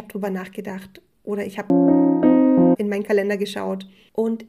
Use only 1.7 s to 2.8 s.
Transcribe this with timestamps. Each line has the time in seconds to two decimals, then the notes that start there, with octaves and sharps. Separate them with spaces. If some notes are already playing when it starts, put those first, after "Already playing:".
Already playing: F3 C#4
1.88 D#4
2.23 C4 D#4
2.57 F3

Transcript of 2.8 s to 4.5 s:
in meinen Kalender geschaut und